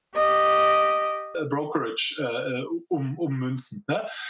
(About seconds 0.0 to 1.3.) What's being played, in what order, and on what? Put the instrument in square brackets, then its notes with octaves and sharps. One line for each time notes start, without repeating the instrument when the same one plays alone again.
[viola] G4 D#5